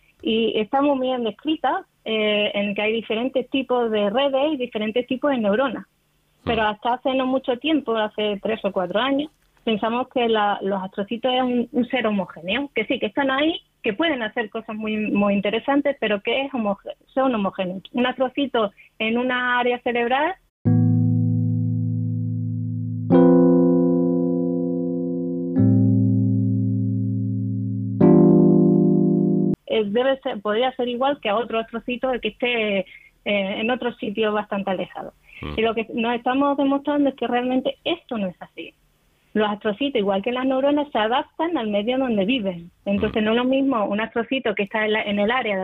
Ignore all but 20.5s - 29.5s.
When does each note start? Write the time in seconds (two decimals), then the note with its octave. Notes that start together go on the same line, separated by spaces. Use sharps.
20.65 A2 E3 B3
23.10 F3 C4 F4 B4
25.56 A2 G3 C4
28.00 E3 G3 B3 D4 F4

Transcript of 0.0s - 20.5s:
y está muy bien descrita eh, en que hay diferentes tipos de redes y diferentes tipos de neuronas. Pero hasta hace no mucho tiempo, hace tres o cuatro años, pensamos que la- los astrocitos eran un, un ser homogéneo, que sí, que están ahí, que pueden hacer cosas muy, muy interesantes, pero que es son homogéneos. Un astrocito en una área cerebral